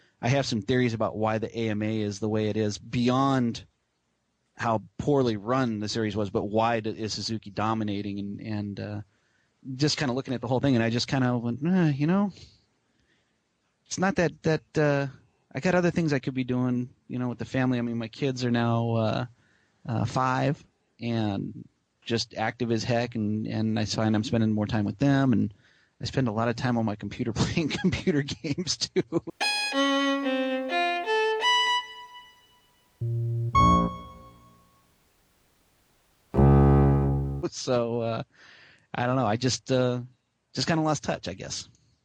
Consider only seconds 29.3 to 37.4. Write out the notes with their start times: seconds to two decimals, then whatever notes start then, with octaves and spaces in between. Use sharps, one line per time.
29.41 G#5
29.74 C#4
30.23 C4
30.70 F4
31.06 A4
31.42 B5
33.01 A#2
33.55 A#1 D#2 C#6
36.34 C#2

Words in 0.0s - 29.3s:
I have some theories about why the AMA is the way it is beyond how poorly run the series was, but why is Suzuki dominating? And, and uh, just kind of looking at the whole thing, and I just kind of went, eh, you know, it's not that that uh, I got other things I could be doing, you know, with the family. I mean, my kids are now uh, uh, five and just active as heck, and and I find I'm spending more time with them, and I spend a lot of time on my computer playing computer games too.